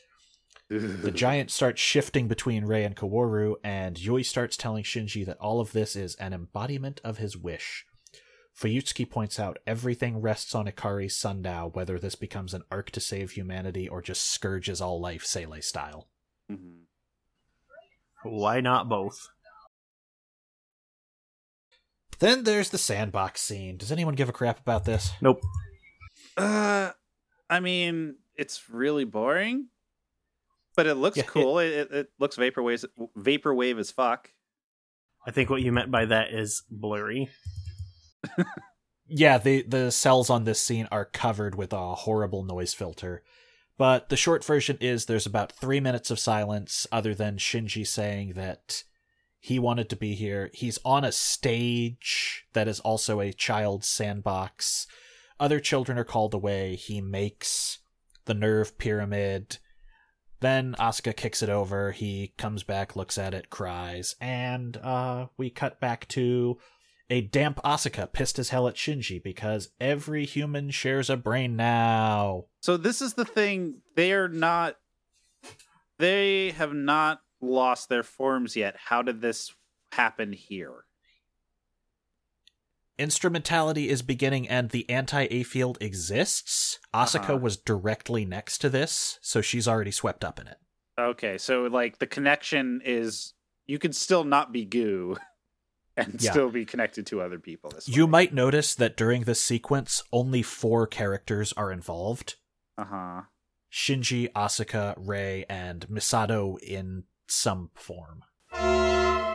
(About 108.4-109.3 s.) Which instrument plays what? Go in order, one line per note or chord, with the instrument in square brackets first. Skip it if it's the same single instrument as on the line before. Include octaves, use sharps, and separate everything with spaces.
[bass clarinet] D2 [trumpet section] F4 A#4 F5 [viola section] E5 C6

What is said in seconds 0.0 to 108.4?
The giant starts shifting between Rei and Kaworu, and Yui starts telling Shinji that all of this is an embodiment of his wish. Fuyutsuki points out everything rests on Ikari's sundial, whether this becomes an arc to save humanity or just scourges all life, SEELE style. Mhm. Why not both? Then there's the sandbox scene. Does anyone give a crap about this? Nope. Uh, I mean, it's really boring, but it looks Yeah, cool. It, it, it looks vaporwave vaporwave as fuck. I think what you meant by that is blurry. Yeah, the the cells on this scene are covered with a horrible noise filter. But the short version is there's about three minutes of silence, other than Shinji saying that he wanted to be here. He's on a stage that is also a child's sandbox. Other children are called away. He makes the Nerv pyramid. Then Asuka kicks it over. He comes back, looks at it, cries, and uh, we cut back to a damp Asuka pissed as hell at Shinji because every human shares a brain now. So this is the thing. They are not. They have not lost their forms yet. How did this happen here? Instrumentality is beginning and the anti A field exists. Asuka Uh-huh. was directly next to this, so she's already swept up in it. Okay, so like the connection is you can still not be goo and Yeah. still be connected to other people. You might notice that during this sequence, only four characters are involved uh huh. Shinji, Asuka, Rei, and Misato in some form.